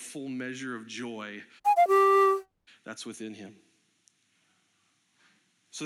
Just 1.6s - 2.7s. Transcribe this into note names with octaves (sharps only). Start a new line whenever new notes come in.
G#5
F5
G4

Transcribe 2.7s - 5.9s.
that's within him so